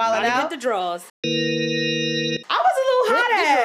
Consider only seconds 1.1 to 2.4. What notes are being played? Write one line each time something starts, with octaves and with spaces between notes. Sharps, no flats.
D#3 A#3 E4 A#4 B4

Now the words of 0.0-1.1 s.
wilding out, get the draws.